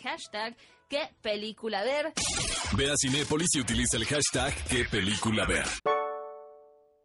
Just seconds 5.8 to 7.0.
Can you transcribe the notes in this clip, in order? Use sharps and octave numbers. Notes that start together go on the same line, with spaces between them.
A4 D5 F#5 C#6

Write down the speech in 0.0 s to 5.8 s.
hashtag qué película ver. Ve a Cinépolis y utiliza el hashtag qué película ver.